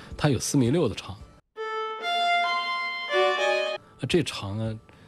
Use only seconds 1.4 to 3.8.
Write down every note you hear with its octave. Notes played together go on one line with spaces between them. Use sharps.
A4
F5
C6
F#4 D5
D#5 G#5